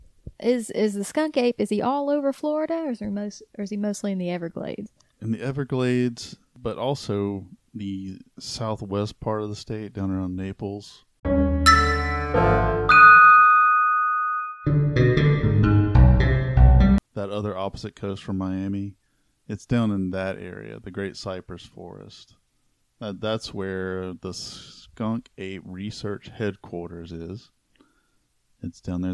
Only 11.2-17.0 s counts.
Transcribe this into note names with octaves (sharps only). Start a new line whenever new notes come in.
D#2 G3 C#4
D3 E6 A6 B6
G#1 D3 F3 E5
D#6 F#6 D#7
D3
B2
D3
G#2
G#2
B1
C3
B1
G3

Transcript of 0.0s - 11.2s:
is is the skunk ape? Is he all over Florida, or is he most, or is he mostly in the Everglades? in the Everglades, but also the southwest part of the state down around Naples,